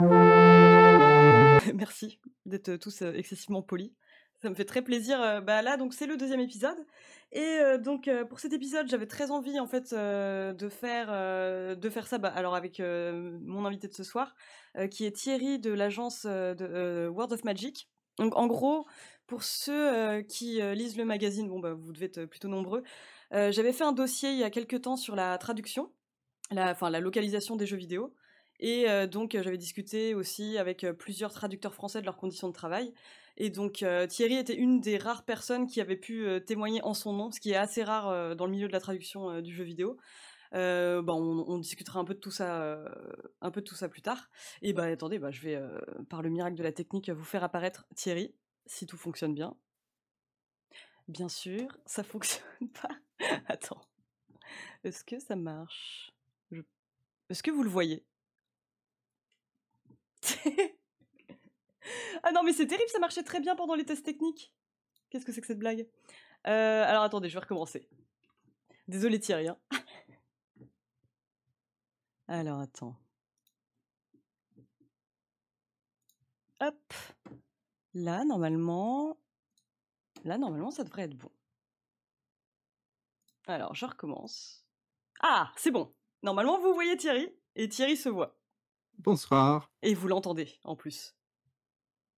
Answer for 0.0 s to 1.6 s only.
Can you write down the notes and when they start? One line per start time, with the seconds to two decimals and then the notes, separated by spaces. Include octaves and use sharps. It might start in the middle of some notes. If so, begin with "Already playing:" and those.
Already playing: F3
0.12 A4
0.99 D3 A4
1.31 A#2
1.41 C#3